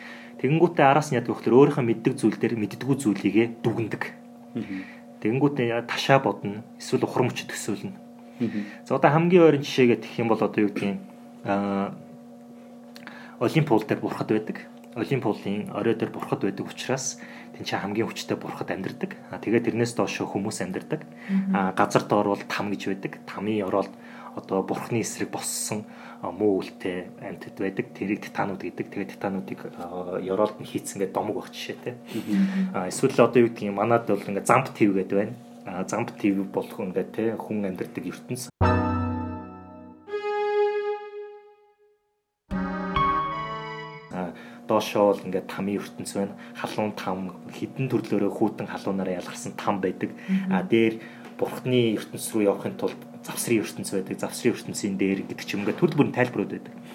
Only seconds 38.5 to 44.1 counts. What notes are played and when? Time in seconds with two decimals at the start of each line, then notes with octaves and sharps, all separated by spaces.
38.61 F#2 B3 D#4 A5 E6
40.09 G#4
42.51 F#3 G3 C#4 D#4
42.96 D#3 C#6
43.31 A3 B5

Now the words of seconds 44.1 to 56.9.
А доошоо бол ингээ тамийн ертөнц байна. Халуун там хідэн төрлөөрөө хүүтэн халуунаараа ялгарсан там байдаг. А дээр бурхны ертөнц рүү явахын тулд завсрын ертөнц байдаг. Завсрын ертөнцийн дээр гэдэг ч юм ингээ төрөл бүрийн тайлбарууд байдаг.